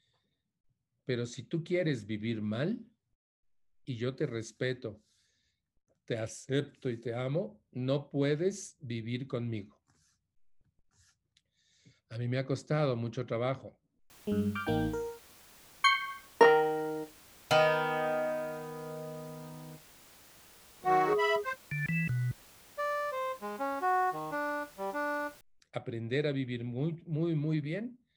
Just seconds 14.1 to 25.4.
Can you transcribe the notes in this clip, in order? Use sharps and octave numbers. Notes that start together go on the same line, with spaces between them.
G2 G#3
D6 F6 G6
A1 A#3 D#4 G5
A#4
C#6 G6 C7
D#3 E3 A#4 A#5
D#3 B3
D#3 F#3 F#4 F#5
G#4
E5 B5
C5
D3
E3
B2
D5
C5
G#3
C#4
F#4
D#3
D4
G3
D4